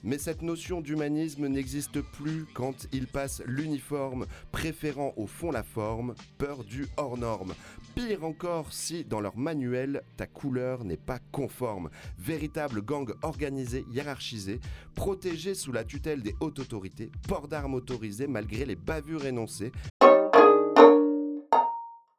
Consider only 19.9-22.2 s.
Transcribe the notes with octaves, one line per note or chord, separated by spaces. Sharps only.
G3 D#4 C#5
D#3 D4 G#4
D4 A#4 C#5
A#5